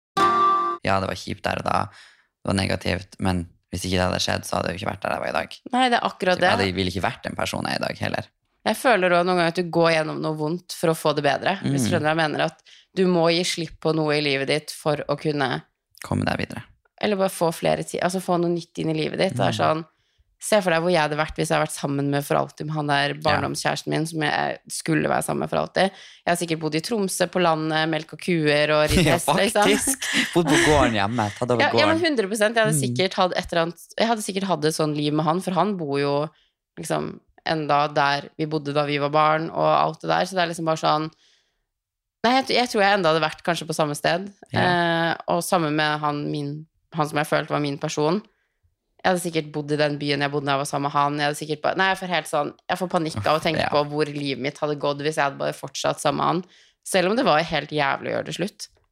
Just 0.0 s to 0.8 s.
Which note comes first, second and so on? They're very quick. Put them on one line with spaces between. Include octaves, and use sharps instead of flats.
G4 F4 A#5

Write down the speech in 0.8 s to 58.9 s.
Ja, det var kjipt der og da. Det var negativt. Men hvis ikke det hadde skjedd, så hadde jeg jo ikke vært der jeg var i dag. Nei, det er akkurat Jeg det. ville ikke vært den personen jeg er i dag heller. Jeg føler også noen ganger at du går gjennom noe vondt for å få det bedre. Hvis du Mhm. skjønner jeg mener, at du må gi slipp på noe i livet ditt for å kunne Komme deg videre. Eller bare få flere tid, Altså få noe nytt inn i livet ditt. Det er sånn Se for deg hvor jeg hadde vært hvis jeg hadde vært sammen med for alltid med han der barndomskjæresten min som jeg skulle være sammen med for alltid. Jeg har sikkert bodd i Tromsø på landet, melka kuer og ridd Ja, hest, liksom. faktisk. Bodd på gården hjemme. Tatt over Ja, ja, men 100 Jeg hadde Mm. sikkert hatt et eller annet Jeg hadde sikkert hatt et sånn liv med han, for han bor jo liksom enda der vi bodde da vi var barn, og alt det der, så det er liksom bare sånn Nei, jeg, jeg tror jeg enda hadde vært kanskje på samme sted, eh, og sammen med han, min, han som jeg følte var min person. Jeg hadde sikkert bodd i den byen jeg bodde da jeg var sammen med han. Jeg hadde sikkert bare, nei, jeg får helt sånn Jeg får panikk av å tenke Ja. på hvor livet mitt hadde gått hvis jeg hadde bare fortsatt sammen med han. Selv om det var helt jævlig å gjøre det slutt.